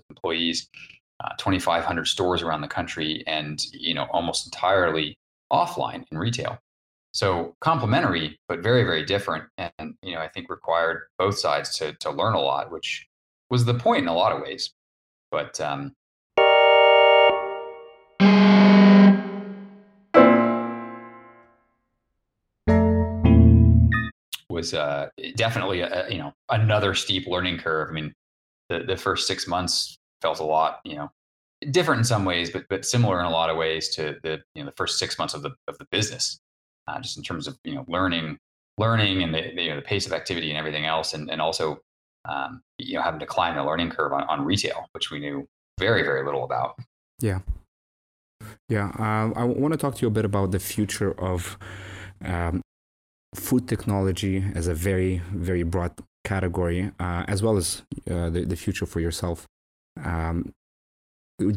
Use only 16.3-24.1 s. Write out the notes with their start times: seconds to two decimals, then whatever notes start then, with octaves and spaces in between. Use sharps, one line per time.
16.38 G4 A#4 D5 D#5 C#6 F6
18.21 G3 G#4
20.14 A#2 C4 D4 E4
22.67 F2 A3 A4 D5 E5 A#5
23.24 E2 A#2 A3 C4 E4
23.92 D#6 A6 A#6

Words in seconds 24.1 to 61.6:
was uh, definitely a, you know another steep learning curve. I mean the, the first six months felt a lot, you know, different in some ways, but but similar in a lot of ways to the you know the first six months of the of the business, uh, just in terms of you know learning learning and the, you know, the pace of activity and everything else, and and also um, you know having to climb the learning curve on, on retail, which we knew very very little about. Yeah, yeah. Uh, I want to talk to you a bit about the future of um, food technology as a very very broad category, uh, as well as uh, the, the future for yourself. Um, do